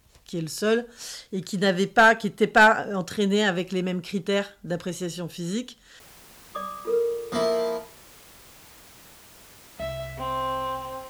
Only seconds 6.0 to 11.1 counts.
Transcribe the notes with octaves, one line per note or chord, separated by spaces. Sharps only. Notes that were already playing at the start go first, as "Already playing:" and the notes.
D5 D6 D#6
F4 A4 A#4
F3 A#3 E4 D#6
C2 E5
C4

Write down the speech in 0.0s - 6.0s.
qui est le seul, et qui n'avait pas, qui n'était pas entraîné avec les mêmes critères d'appréciation physique